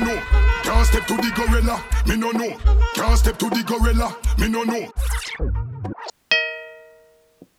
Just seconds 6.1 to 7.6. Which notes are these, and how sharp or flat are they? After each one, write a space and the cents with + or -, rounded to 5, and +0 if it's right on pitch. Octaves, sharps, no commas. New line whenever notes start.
A#4 +0 D#5 +35